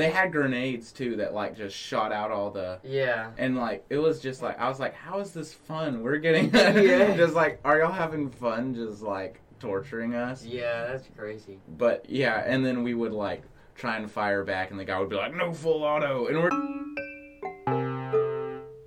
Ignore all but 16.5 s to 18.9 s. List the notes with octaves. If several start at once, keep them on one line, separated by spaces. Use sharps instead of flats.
C#4 D4 C#6 E6 D#7
C#5 D7 E7
G4 F#5
C3 A#4 G#5
A4 D#6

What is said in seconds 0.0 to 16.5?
they had grenades too that like just shot out all the Yeah. and like it was just like i was like how is this fun we're getting Yeah. just like are y'all having fun just like torturing us Yeah, that's crazy. but yeah and then we would like try and fire back and the guy would be like no full auto and we're